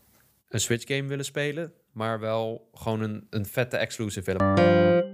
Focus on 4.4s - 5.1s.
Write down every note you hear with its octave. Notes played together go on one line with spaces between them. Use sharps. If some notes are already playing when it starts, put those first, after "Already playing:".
Already playing: G2 D5
F3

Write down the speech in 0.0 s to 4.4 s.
een Switch game willen spelen, maar wel gewoon een, een vette exclusive willen.